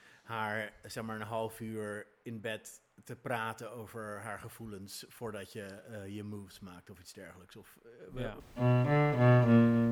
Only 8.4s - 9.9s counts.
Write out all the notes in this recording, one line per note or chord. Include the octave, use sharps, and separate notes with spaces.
B2
D3
B2
A#2